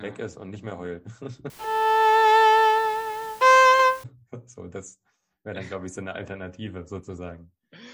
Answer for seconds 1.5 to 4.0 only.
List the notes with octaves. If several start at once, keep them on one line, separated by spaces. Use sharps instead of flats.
A4
C5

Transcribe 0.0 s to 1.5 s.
weg ist und nicht mehr heult.